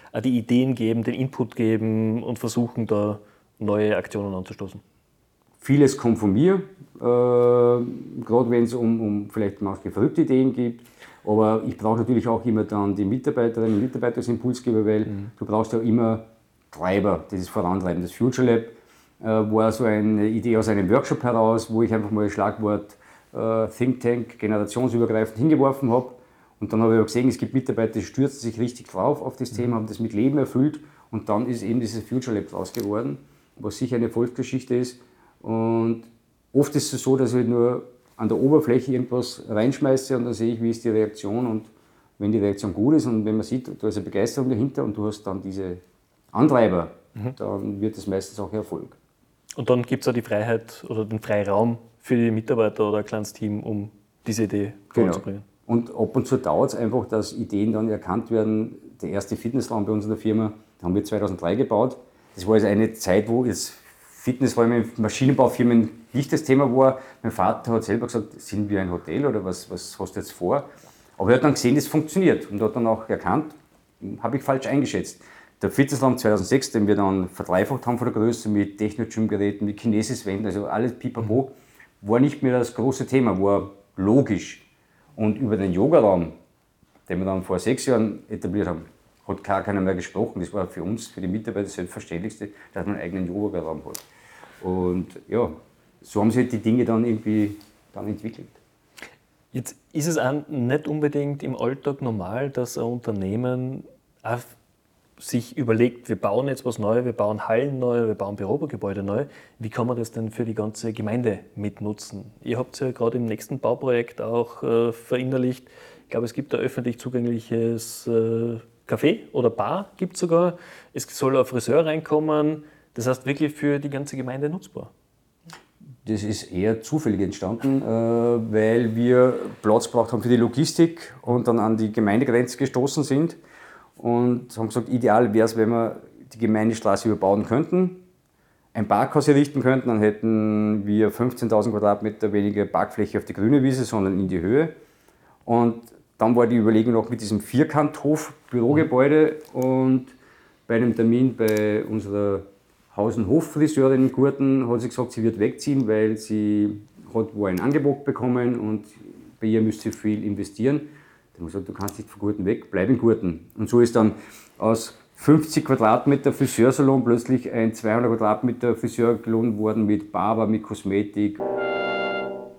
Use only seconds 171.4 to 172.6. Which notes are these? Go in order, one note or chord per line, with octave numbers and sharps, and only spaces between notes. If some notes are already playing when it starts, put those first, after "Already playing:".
Already playing: C2 B2 G3
F5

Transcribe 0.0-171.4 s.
die Ideen geben, den Input geben und versuchen da neue Aktionen anzustoßen. Vieles kommt von mir, äh, gerade wenn es um, um vielleicht manche verrückte Ideen gibt. Aber ich brauche natürlich auch immer dann die Mitarbeiterinnen und Mitarbeiter als Impulsgeber, weil mhm. du brauchst ja immer Treiber, dieses Vorantreiben. Das Future Lab war so eine Idee aus einem Workshop heraus, wo ich einfach mal das Schlagwort äh, Think Tank generationsübergreifend hingeworfen habe. Und dann habe ich auch gesehen, es gibt Mitarbeiter, die stürzen sich richtig drauf auf das Thema, haben das mit Leben erfüllt. Und dann ist eben dieses Future Lab draus geworden, was sicher eine Erfolgsgeschichte ist. Und oft ist es so, dass ich nur an der Oberfläche irgendwas reinschmeiße und dann sehe ich, wie ist die Reaktion. Und wenn die Reaktion gut ist und wenn man sieht, da ist eine Begeisterung dahinter und du hast dann diese Antreiber, mhm. dann wird es meistens auch Erfolg. Und dann gibt es auch die Freiheit oder den Freiraum für die Mitarbeiter oder ein kleines Team, um diese Idee genau. voranzubringen. Und ab und zu dauert es einfach, dass Ideen dann erkannt werden. Der erste Fitnessraum bei uns in der Firma, den haben wir 2003 gebaut. Das war also eine Zeit, wo es Fitnessräume in Maschinenbaufirmen nicht das Thema war. Mein Vater hat selber gesagt, sind wir ein Hotel oder was, was hast du jetzt vor? Aber er hat dann gesehen, es funktioniert und hat dann auch erkannt, habe ich falsch eingeschätzt. Der Fitnessraum 2006, den wir dann verdreifacht haben von der Größe mit Techno-Gym-Geräten, mit Kinesis-Wänden, also alles pipapo, war nicht mehr das große Thema, war logisch. Und über den Yogaraum, den wir dann vor sechs Jahren etabliert haben, hat gar keiner mehr gesprochen. Das war für uns, für die Mitarbeiter das Selbstverständlichste, dass man einen eigenen Yogaraum hat. Und ja, so haben sich die Dinge dann irgendwie dann entwickelt. Jetzt ist es auch nicht unbedingt im Alltag normal, dass ein Unternehmen auch sich überlegt, wir bauen jetzt was Neues, wir bauen Hallen neu, wir bauen Bürogebäude neu, wie kann man das denn für die ganze Gemeinde mitnutzen? Ihr habt es ja gerade im nächsten Bauprojekt auch äh, verinnerlicht. Ich glaube, es gibt ein öffentlich zugängliches äh, Café oder Bar, gibt es sogar. Es soll ein Friseur reinkommen. Das heißt wirklich für die ganze Gemeinde nutzbar. Das ist eher zufällig entstanden, äh, weil wir Platz gebraucht haben für die Logistik und dann an die Gemeindegrenze gestoßen sind und haben gesagt, ideal wäre es, wenn wir die Gemeindestraße überbauen könnten, ein Parkhaus errichten könnten, dann hätten wir 15.000 Quadratmeter weniger Parkfläche auf die grüne Wiese, sondern in die Höhe. Und dann war die Überlegung noch mit diesem Vierkanthof, Bürogebäude und bei einem Termin bei unserer Haus- und in Gurten hat sie gesagt, sie wird wegziehen, weil sie hat wo ein Angebot bekommen und bei ihr müsste sie viel investieren. Der muss sagen, du kannst nicht von Gurten weg, bleib in Gurten. Und so ist dann aus 50 Quadratmeter Friseursalon plötzlich ein 200 Quadratmeter Friseur gelohnt worden mit Barber, mit Kosmetik